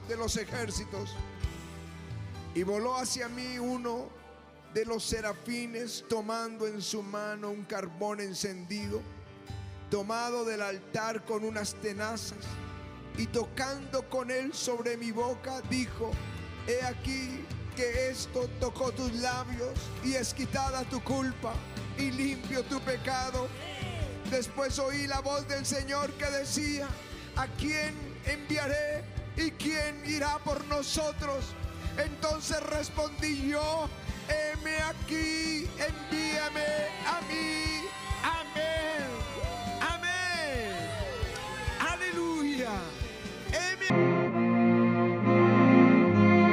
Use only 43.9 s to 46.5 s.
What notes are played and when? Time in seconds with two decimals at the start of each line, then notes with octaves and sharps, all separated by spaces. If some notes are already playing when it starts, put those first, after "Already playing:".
Already playing: C3 F3 G#3 F4
44.31 A#2 F3 A#3 F4
45.22 A#2 F3 G#3 C4 F4
46.13 G#2 F3 G#3 F4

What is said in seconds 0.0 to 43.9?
de los ejércitos. Y voló hacia mí uno de los serafines tomando en su mano un carbón encendido, tomado del altar con unas tenazas, y tocando con él sobre mi boca, dijo, he aquí que esto tocó tus labios y es quitada tu culpa y limpio tu pecado. Después oí la voz del Señor que decía, ¿a quién enviaré y quién irá por nosotros? Entonces respondí yo, heme aquí, envíame a mí. Amén. Amén. Aleluya. Heme